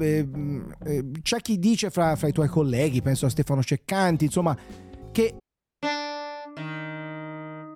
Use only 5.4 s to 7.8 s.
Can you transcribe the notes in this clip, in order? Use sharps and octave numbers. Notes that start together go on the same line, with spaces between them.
D4
D#3